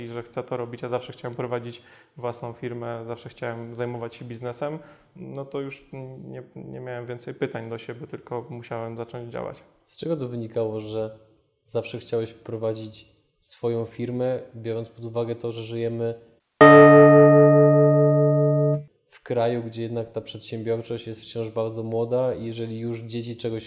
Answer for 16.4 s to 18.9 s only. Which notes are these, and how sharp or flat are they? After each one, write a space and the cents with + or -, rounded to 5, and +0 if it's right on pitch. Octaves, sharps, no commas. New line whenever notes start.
D3 -20 A4 +0 D#5 -10